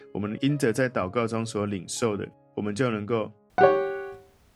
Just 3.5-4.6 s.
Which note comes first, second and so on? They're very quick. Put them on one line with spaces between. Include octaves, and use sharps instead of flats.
F#5 G4 C#5